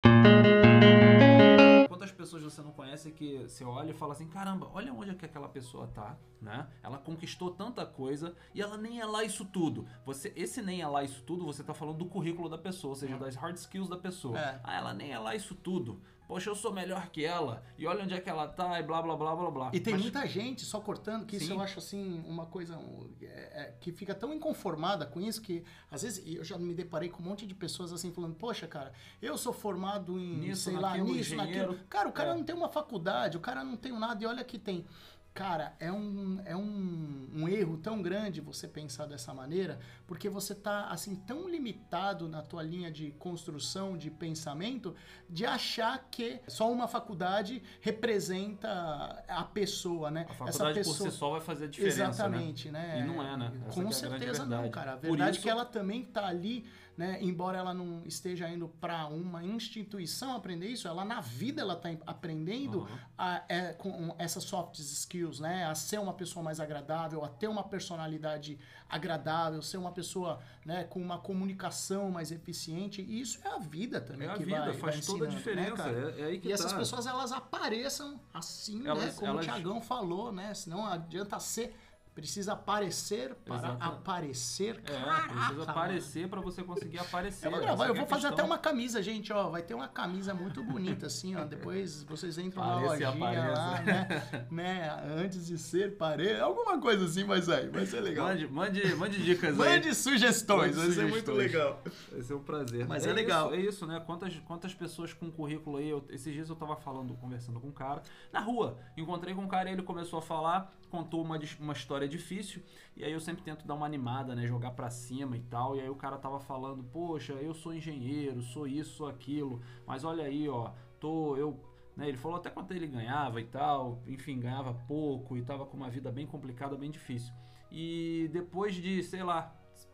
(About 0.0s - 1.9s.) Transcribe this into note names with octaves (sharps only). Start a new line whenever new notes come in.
A#2
G#3
G#3
A#2
G#3
A#2
C#4
G#3
C#4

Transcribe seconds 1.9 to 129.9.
Quantas pessoas você não conhece que você olha e fala assim: caramba, olha onde é que aquela pessoa tá, né? Ela conquistou tanta coisa e ela nem é lá isso tudo. Você, esse nem é lá isso tudo, você tá falando do currículo da pessoa, ou seja, das hard skills da pessoa. É. Ah, ela nem é lá isso tudo poxa, eu sou melhor que ela, e olha onde é que ela tá, e blá blá blá blá blá. E tem Mas... muita gente só cortando, que Sim. isso eu acho assim, uma coisa é, é, que fica tão inconformada com isso que às vezes eu já me deparei com um monte de pessoas assim falando, poxa, cara, eu sou formado em, nisso, sei lá, nisso, engenheiro. naquilo. Cara, o cara é. não tem uma faculdade, o cara não tem nada, e olha que tem. Cara, é um, é um, um, erro tão grande você pensar dessa maneira, porque você tá assim tão limitado na tua linha de construção de pensamento de achar que só uma faculdade representa a pessoa, né? A faculdade Essa pessoa... por si só vai fazer a diferença, né? Exatamente, né? né? E não é, né? Essa Com é certeza não, cara. A verdade isso... é que ela também tá ali né? Embora ela não esteja indo para uma instituição aprender isso, ela na vida ela está aprendendo uhum. a, é, com essas soft skills, né? A ser uma pessoa mais agradável, a ter uma personalidade agradável, ser uma pessoa, né, com uma comunicação mais eficiente. E isso é a vida também é a que vida, vai, faz vai toda a né, diferença. Né, é, é aí que e tá. essas pessoas elas apareçam assim, né? elas, né? Como elas... o Tiagão falou, né? Senão adianta ser Precisa aparecer para Exato. aparecer. É, Caraca, precisa aparecer para você conseguir aparecer. Eu vou gravar, eu vou fazer até uma camisa, gente, ó. Vai ter uma camisa muito bonita, assim, ó. Depois vocês entram Parece na lojinha lá, né? né? Antes de ser parede. Alguma coisa assim, mas aí, vai ser legal. Mande, mande, mande dicas mande aí. Mande sugestões, vai ser muito legal. Vai ser um prazer. Mas é, é legal. Isso, é isso, né? Quantas, quantas pessoas com currículo aí. Eu, esses dias eu tava falando, conversando com um cara. Na rua, encontrei com um cara e ele começou a falar, contou uma, uma história difícil, e aí eu sempre tento dar uma animada, né, jogar para cima e tal, e aí o cara tava falando, poxa, eu sou engenheiro, sou isso, sou aquilo, mas olha aí, ó, tô, eu, né, ele falou até quanto ele ganhava e tal, enfim, ganhava pouco e tava com uma vida bem complicada, bem difícil. E depois de, sei lá,